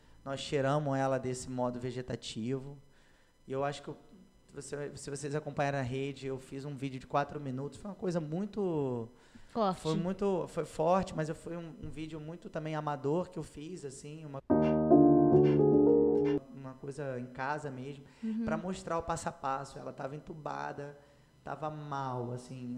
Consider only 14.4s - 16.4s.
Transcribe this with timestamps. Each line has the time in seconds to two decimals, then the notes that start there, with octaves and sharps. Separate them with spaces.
14.50 D#2 D#4
14.90 D3 F4
15.31 D2 F#4
15.59 G#4
15.72 D3
15.86 A#4
16.13 G#4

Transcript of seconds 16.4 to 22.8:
uma coisa em casa mesmo, uhum. para mostrar o passo a passo. Ela estava entubada, estava mal, assim.